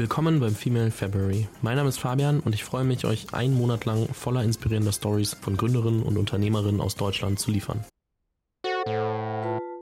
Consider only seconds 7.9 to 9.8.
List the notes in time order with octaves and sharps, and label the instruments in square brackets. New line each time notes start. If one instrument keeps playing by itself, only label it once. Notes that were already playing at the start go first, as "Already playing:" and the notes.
[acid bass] F#4 [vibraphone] A4 C5 F#5
[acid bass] A2
[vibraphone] F4 B4 A5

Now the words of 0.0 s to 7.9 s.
Willkommen beim Female February. Mein Name ist Fabian und ich freue mich, euch einen Monat lang voller inspirierender Stories von Gründerinnen und Unternehmerinnen aus Deutschland zu liefern.